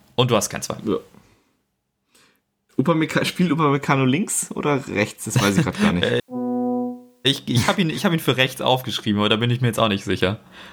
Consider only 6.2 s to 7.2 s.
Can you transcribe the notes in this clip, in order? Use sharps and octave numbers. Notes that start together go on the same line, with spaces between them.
B2 B3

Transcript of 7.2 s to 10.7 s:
ich ich habe ihn, hab ihn für rechts aufgeschrieben, aber da bin ich mir jetzt auch nicht sicher.